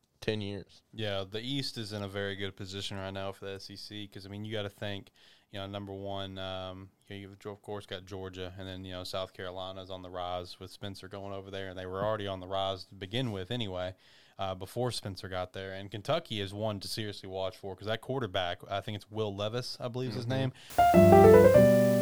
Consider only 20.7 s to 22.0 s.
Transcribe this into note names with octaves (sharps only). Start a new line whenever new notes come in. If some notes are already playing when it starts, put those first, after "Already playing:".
F5
G2 F3 E5
G4
A4
B4
C5
B2 G3 D5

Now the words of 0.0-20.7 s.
ten years. Yeah, the East is in a very good position right now for the SEC because I mean you got to think, you know, number one, um, you know, you've of course got Georgia, and then you know South Carolina's on the rise with Spencer going over there, and they were already on the rise to begin with anyway, uh, before Spencer got there. And Kentucky is one to seriously watch for because that quarterback, I think it's Will Levis, I believe is his name.